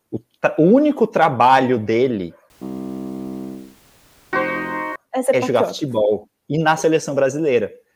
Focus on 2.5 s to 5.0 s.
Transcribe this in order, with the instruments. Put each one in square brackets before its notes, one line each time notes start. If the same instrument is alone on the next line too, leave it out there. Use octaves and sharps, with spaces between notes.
[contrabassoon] C2
[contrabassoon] F1 [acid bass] D#4 [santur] F#4 C5